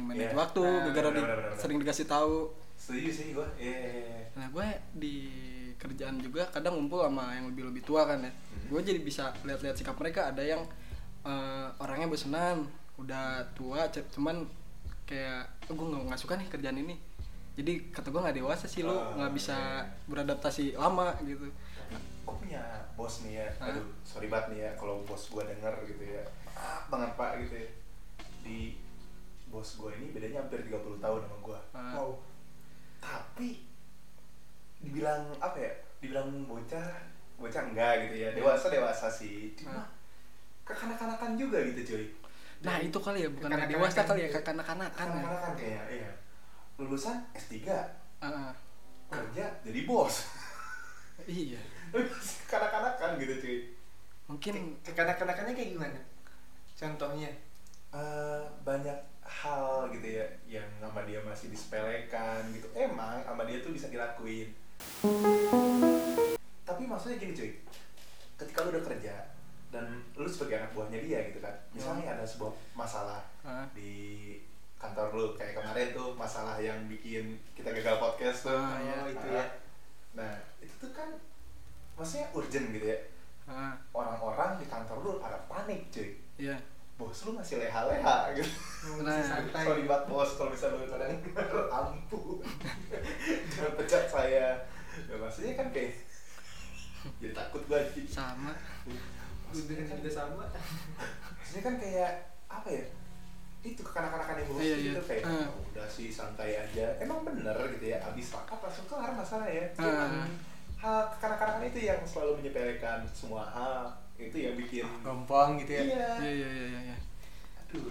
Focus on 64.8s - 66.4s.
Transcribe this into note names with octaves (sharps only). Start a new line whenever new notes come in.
G#3
G#4
B3
E4
A#4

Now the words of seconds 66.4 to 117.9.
Tapi maksudnya gini cuy. Ketika lu udah kerja dan lu sebagai anak buahnya dia gitu kan. Misalnya ada sebuah masalah Ah. di kantor lu kayak kemarin tuh masalah yang bikin kita gagal podcast tuh. Ah, iya, Nah, itu ya. nah itu tuh kan maksudnya urgent gitu ya. Orang-orang di kantor lu pada panik cuy. Iya bos lu masih leha-leha gitu. Nah, santai. Sorry banget bos kalau misalnya lu kadang ampun. Jangan pecat saya. Ya maksudnya kan kayak jadi takut gue anjing. sama. Maksudnya kan, juga sama. maksudnya kan kayak apa ya? Itu kekanak-kanakan yang bagus Iya, gitu iya. kayak Ah. "Oh, udah sih santai aja. Emang bener gitu ya abis rapat langsung kelar masalah ya Ah. cuman hal kekanak-kanakan itu yang selalu menyepelekan semua hal itu yang bikin gampang gitu ya? Iya. Iya iya iya iya aduh